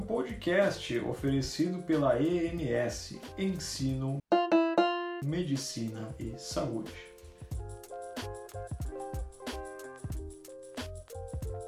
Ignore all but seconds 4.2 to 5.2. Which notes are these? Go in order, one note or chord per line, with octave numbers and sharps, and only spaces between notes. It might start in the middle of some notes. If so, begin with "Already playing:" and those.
F4
E4
F4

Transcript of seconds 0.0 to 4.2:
podcast oferecido pela EMS, Ensino,